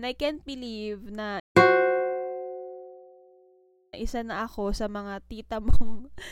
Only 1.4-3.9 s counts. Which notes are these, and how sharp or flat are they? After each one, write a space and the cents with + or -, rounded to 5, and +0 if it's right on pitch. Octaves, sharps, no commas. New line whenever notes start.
F#4 +0 C5 +0